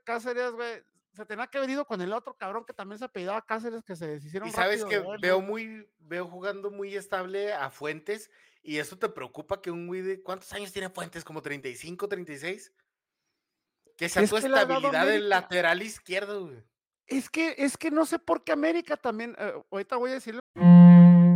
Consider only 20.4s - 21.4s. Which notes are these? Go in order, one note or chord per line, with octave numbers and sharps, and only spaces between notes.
F3